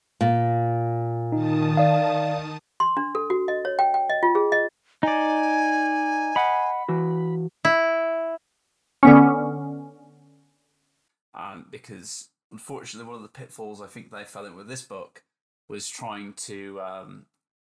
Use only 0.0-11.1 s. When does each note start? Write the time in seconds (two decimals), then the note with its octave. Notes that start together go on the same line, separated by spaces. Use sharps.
0.21 A#2
1.32 D#3 D#4 A5 D#6
1.77 D5 F5
2.80 C6
2.97 D4
3.15 A4
3.30 F#4
3.48 D#5
3.65 C#5
3.79 G5
3.94 G5
4.10 D#5
4.23 F4
4.35 G#4
4.52 D#5
5.03 D#4 D5 G#5
6.36 D#5 F#5 B5
6.89 E3 F#4
7.65 E4
9.03 D3 B3 C#4